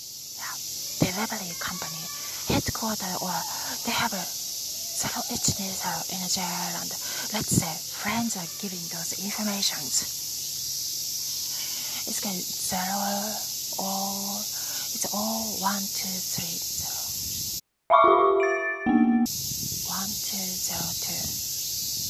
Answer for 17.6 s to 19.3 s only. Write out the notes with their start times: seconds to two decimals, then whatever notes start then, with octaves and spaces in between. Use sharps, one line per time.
17.90 E5 F5 B5 C#6 D6
18.04 F4 G4
18.40 A6 D7
18.86 A#3 B3